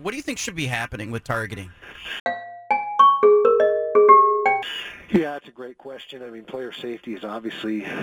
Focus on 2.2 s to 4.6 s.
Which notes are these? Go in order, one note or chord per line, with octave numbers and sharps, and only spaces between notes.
F5
G#5
C#6
G#4
A#4
D#5
G#4
G4
G5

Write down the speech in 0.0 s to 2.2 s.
What do you think should be happening with targeting?